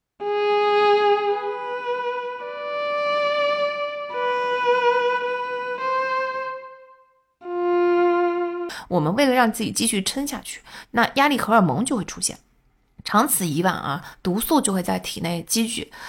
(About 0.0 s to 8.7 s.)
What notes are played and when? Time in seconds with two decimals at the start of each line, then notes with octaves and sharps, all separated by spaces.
0.24 G#4
1.35 B4
2.46 D5
4.14 B4
5.25 B4
5.81 C5
7.48 F4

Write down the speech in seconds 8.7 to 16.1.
我们为了让自己继续撑下去，那压力荷尔蒙就会出现。长此以往啊，毒素就会在体内积聚，